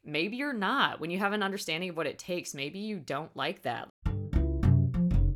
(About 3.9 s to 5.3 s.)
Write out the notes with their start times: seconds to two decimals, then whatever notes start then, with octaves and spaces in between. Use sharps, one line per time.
4.06 G2 D3
4.33 C#2 E4
4.63 F#2 C3
4.94 F3
5.11 F1 C#3